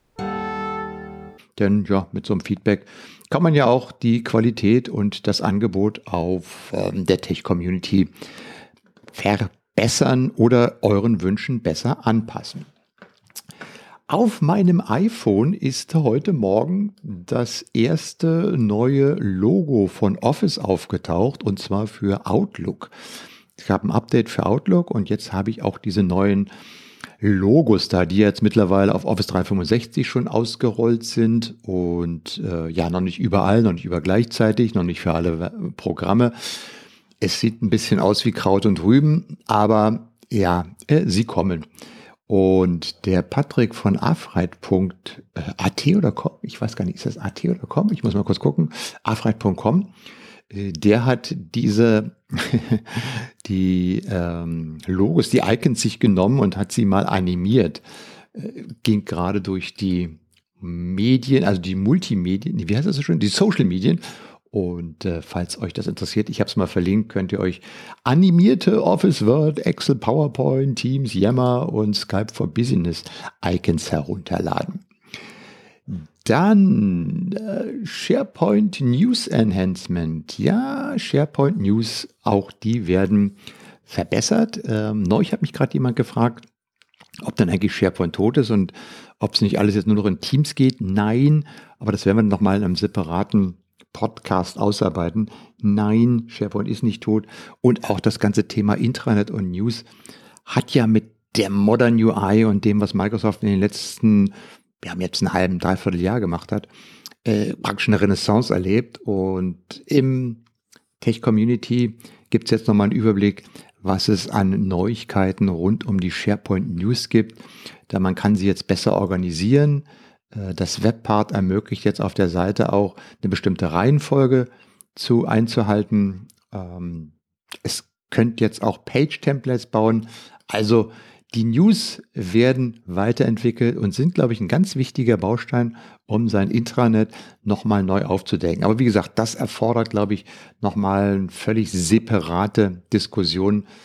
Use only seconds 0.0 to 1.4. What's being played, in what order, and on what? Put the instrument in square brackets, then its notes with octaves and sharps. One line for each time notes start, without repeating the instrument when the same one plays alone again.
[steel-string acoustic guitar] D#2 G3 F#5 [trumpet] A4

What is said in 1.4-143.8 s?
Denn ja, mit so einem Feedback kann man ja auch die Qualität und das Angebot auf ähm, der Tech-Community verbessern oder euren Wünschen besser anpassen. Auf meinem iPhone ist heute Morgen das erste neue Logo von Office aufgetaucht und zwar für Outlook. Ich habe ein Update für Outlook und jetzt habe ich auch diese neuen Logos da, die jetzt mittlerweile auf Office 365 schon ausgerollt sind und äh, ja, noch nicht überall, noch nicht über gleichzeitig, noch nicht für alle Programme. Es sieht ein bisschen aus wie Kraut und Rüben, aber ja, äh, sie kommen. Und der Patrick von afreit.at oder com, ich weiß gar nicht, ist das at oder com? Ich muss mal kurz gucken. afreit.com der hat diese die ähm, Logos, die Icons sich genommen und hat sie mal animiert. Äh, ging gerade durch die Medien, also die Multimedien, wie heißt das so schön? Die Social Medien. Und äh, falls euch das interessiert, ich habe es mal verlinkt, könnt ihr euch animierte Office Word, Excel, PowerPoint, Teams, Yammer und Skype for Business Icons herunterladen. Dann äh, SharePoint News Enhancement. Ja, SharePoint News, auch die werden verbessert. Ähm, neulich hat mich gerade jemand gefragt, ob dann eigentlich SharePoint tot ist und ob es nicht alles jetzt nur noch in Teams geht. Nein, aber das werden wir nochmal in einem separaten Podcast ausarbeiten. Nein, SharePoint ist nicht tot. Und auch das ganze Thema Intranet und News hat ja mit der Modern UI und dem, was Microsoft in den letzten wir haben jetzt einen halben, dreiviertel Jahr gemacht hat, äh, praktisch eine Renaissance erlebt. Und im Tech-Community gibt es jetzt nochmal einen Überblick, was es an Neuigkeiten rund um die SharePoint News gibt. Da man kann sie jetzt besser organisieren. Äh, das Webpart ermöglicht jetzt auf der Seite auch eine bestimmte Reihenfolge zu einzuhalten. Ähm, es könnt jetzt auch Page-Templates bauen. Also die News werden weiterentwickelt und sind, glaube ich, ein ganz wichtiger Baustein, um sein Intranet nochmal neu aufzudecken. Aber wie gesagt, das erfordert, glaube ich, nochmal eine völlig separate Diskussion,